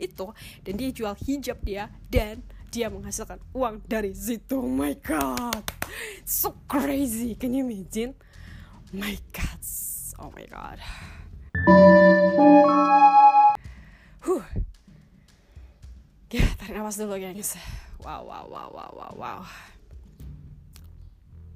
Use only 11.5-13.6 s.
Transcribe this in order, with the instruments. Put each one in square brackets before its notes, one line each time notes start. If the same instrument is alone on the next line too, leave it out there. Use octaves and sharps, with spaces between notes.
[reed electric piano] F2 A6
[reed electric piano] F#3 E4 B5 [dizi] D5
[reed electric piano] D4 D5 [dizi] G#5
[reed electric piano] C#6 E6